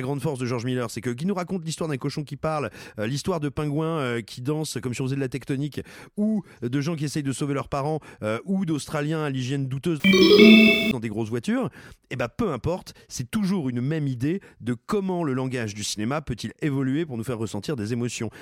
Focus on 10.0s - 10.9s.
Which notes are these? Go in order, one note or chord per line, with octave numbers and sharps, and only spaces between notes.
G3
F#4
E4
G#4
A3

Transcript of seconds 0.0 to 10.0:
grande force de George Miller, c'est que qui nous raconte l'histoire d'un cochon qui parle, euh, l'histoire de pingouins euh, qui dansent comme si on faisait de la tectonique, ou de gens qui essayent de sauver leurs parents, euh, ou d'Australiens à l'hygiène douteuse